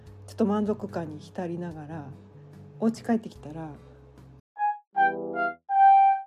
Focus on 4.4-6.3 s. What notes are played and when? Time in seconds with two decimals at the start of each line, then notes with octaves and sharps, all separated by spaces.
4.58 G#5
4.95 E2 E3 G3 G5
5.33 F5
5.71 G5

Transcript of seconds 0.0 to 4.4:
っと満足感に浸りながらお家帰ってきたら